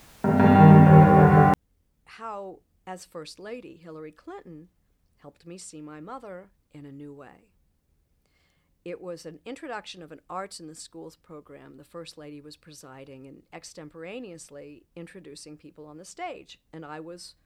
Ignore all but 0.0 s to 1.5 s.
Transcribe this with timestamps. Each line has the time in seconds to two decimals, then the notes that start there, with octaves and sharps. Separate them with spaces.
0.24 G2
0.40 G2
0.55 D#3
0.70 G2
0.86 D#2
1.01 D#2
1.16 D3
1.32 D3